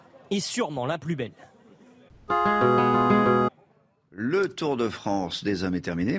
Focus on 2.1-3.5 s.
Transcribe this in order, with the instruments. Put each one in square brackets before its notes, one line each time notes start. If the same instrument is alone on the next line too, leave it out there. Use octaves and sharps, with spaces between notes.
[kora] F4 [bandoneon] G#4
[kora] G#3
B2
B3
F4
G#3
B2